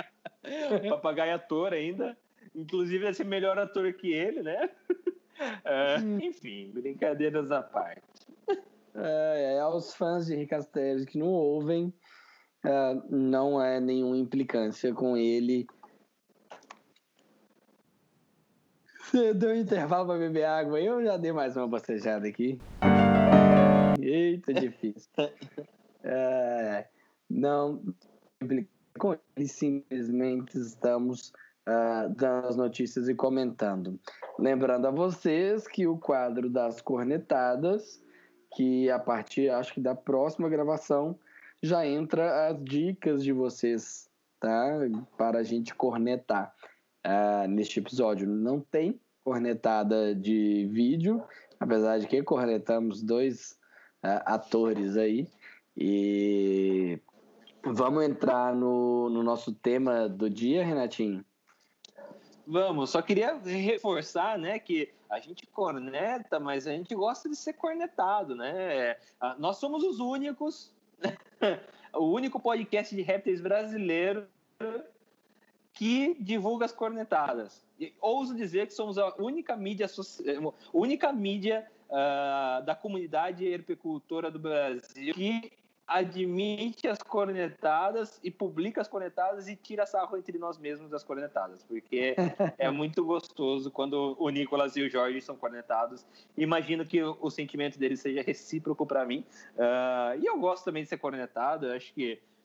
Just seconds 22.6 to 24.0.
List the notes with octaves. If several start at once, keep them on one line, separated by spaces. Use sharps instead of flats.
G2 D3 G3 A#3 F#5
F5
E5
D5
G2 D3 G3 A#3 D#5
D5
C#5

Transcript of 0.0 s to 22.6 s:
papagaio ator ainda. Inclusive, vai ser melhor ator que ele, né? É, enfim, brincadeiras à parte. É, é, aos fãs de Rick Asteres que não ouvem, é, não é nenhuma implicância com ele. Você deu um intervalo para beber água, eu já dei mais uma bocejada aqui.